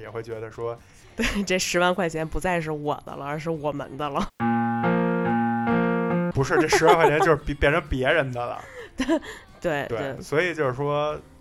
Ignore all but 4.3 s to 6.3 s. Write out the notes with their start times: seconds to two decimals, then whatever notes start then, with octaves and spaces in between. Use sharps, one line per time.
4.40 A#2
4.83 F3 A#3
5.25 A#2
5.67 F3 A#3
6.10 F3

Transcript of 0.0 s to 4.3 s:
也会觉得说，对这十万块钱不再是我的了，而是我们的了。